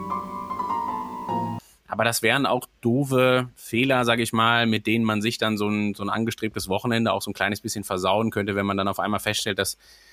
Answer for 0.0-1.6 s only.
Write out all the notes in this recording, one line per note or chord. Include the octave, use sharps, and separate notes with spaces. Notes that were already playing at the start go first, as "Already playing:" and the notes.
Already playing: F#2 D#3 G3 B5 C#6
C6 D6
C6
B5
A#5 C6
A5 B5
A2 F3 A#3 G#5 A#5